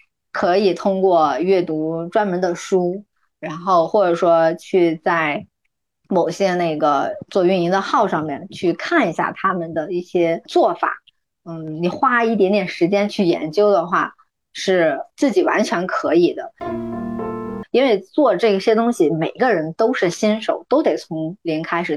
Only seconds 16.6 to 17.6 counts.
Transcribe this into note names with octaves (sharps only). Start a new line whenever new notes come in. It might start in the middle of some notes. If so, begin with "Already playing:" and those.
F4
A#2 E4
G3 A#3 F4
A#2 F4 A4
G3 A#3